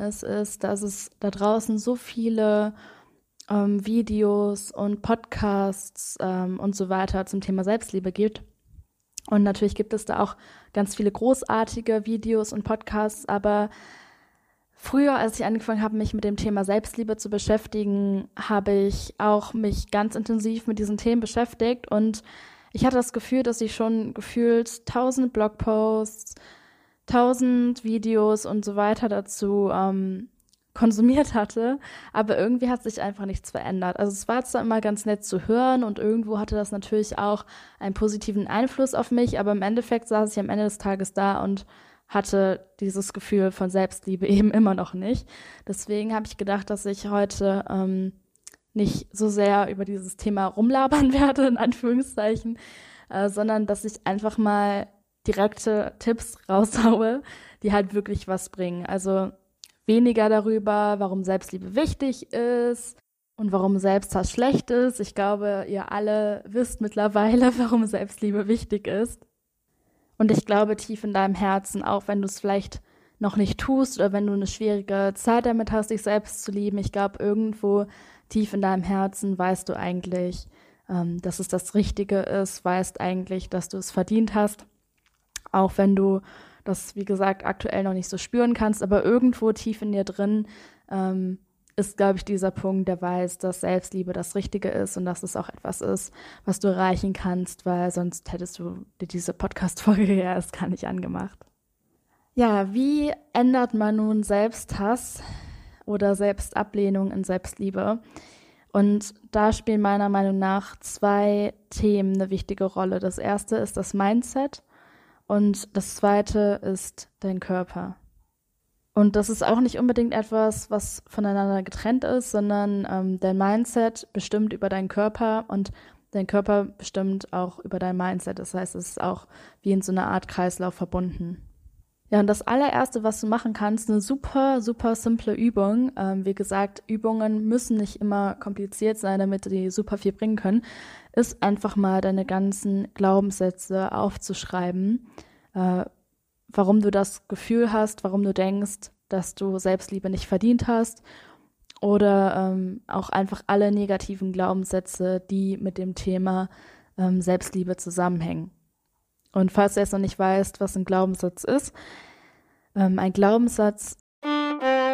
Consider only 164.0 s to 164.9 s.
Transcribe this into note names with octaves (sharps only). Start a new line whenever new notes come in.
D4
C4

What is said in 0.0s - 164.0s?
ist, ist, dass es da draußen so viele ähm, Videos und Podcasts ähm, und so weiter zum Thema Selbstliebe gibt. Und natürlich gibt es da auch ganz viele großartige Videos und Podcasts, aber Früher, als ich angefangen habe, mich mit dem Thema Selbstliebe zu beschäftigen, habe ich auch mich ganz intensiv mit diesen Themen beschäftigt und ich hatte das Gefühl, dass ich schon gefühlt tausend Blogposts, tausend Videos und so weiter dazu ähm, konsumiert hatte, aber irgendwie hat sich einfach nichts verändert. Also es war zwar immer ganz nett zu hören und irgendwo hatte das natürlich auch einen positiven Einfluss auf mich, aber im Endeffekt saß ich am Ende des Tages da und hatte dieses Gefühl von Selbstliebe eben immer noch nicht. Deswegen habe ich gedacht, dass ich heute ähm, nicht so sehr über dieses Thema rumlabern werde, in Anführungszeichen, äh, sondern dass ich einfach mal direkte Tipps raushaue, die halt wirklich was bringen. Also weniger darüber, warum Selbstliebe wichtig ist und warum Selbsthass schlecht ist. Ich glaube, ihr alle wisst mittlerweile, warum Selbstliebe wichtig ist. Und ich glaube tief in deinem Herzen, auch wenn du es vielleicht noch nicht tust oder wenn du eine schwierige Zeit damit hast, dich selbst zu lieben, ich glaube irgendwo tief in deinem Herzen weißt du eigentlich, ähm, dass es das Richtige ist, weißt eigentlich, dass du es verdient hast, auch wenn du das, wie gesagt, aktuell noch nicht so spüren kannst, aber irgendwo tief in dir drin ähm, ist, glaube ich, dieser Punkt, der weiß, dass Selbstliebe das Richtige ist und dass es auch etwas ist, was du erreichen kannst, weil sonst hättest du dir diese Podcast-Folge ja erst gar nicht angemacht. Ja, wie ändert man nun Selbsthass oder Selbstablehnung in Selbstliebe? Und da spielen meiner Meinung nach zwei Themen eine wichtige Rolle. Das erste ist das Mindset und das zweite ist dein Körper. Und das ist auch nicht unbedingt etwas, was voneinander getrennt ist, sondern ähm, dein Mindset bestimmt über deinen Körper und dein Körper bestimmt auch über dein Mindset. Das heißt, es ist auch wie in so einer Art Kreislauf verbunden. Ja, und das allererste, was du machen kannst, eine super, super simple Übung. Ähm, wie gesagt, Übungen müssen nicht immer kompliziert sein, damit die super viel bringen können, ist einfach mal deine ganzen Glaubenssätze aufzuschreiben. Äh, warum du das Gefühl hast, warum du denkst, dass du Selbstliebe nicht verdient hast oder ähm, auch einfach alle negativen Glaubenssätze, die mit dem Thema ähm, Selbstliebe zusammenhängen. Und falls du jetzt noch nicht weißt, was ein Glaubenssatz ist, ähm, ein Glaubenssatz